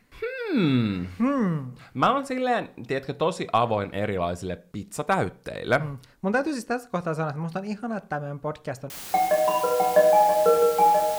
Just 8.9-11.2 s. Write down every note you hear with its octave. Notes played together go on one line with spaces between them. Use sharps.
F#5
D#5
B5
B4
F#5
D#5
G#5
D#5
A#4
A#4
G#5
D#5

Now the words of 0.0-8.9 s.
Hmm. Hmm. Mä oon silleen, tiedätkö, tosi avoin erilaisille pizzatäytteille. Mm. Mun täytyy siis tässä kohtaa sanoa, että musta on ihanaa, että tämä meidän podcast on